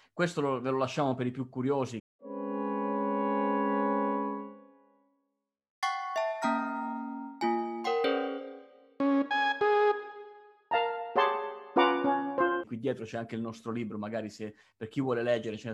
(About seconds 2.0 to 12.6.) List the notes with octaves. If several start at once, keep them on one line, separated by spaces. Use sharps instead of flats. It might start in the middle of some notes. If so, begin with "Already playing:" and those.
G#3 C4 C#4 B4 C#5
F#5 G5 C#6 F#6 A6 C7
E5 A5
A#3 C#4 G5 A#5 F6 A#6
A#3 F4 G#5
A#4 C#5 F#5 G5 C6
C#4 G#4 B4 C5 D5
C#4
G#5
G#4
A#4 F5 A5 A#5
G4 G#4 C#5 F#5 A5 C6
C#4 F4 B4 F#5 A#5 D6
C#4
F4 C5